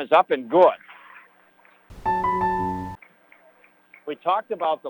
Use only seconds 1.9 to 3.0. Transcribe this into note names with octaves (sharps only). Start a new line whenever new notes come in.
F#3 A5
B5
F#3
A5
F#2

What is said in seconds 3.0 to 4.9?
We talked about the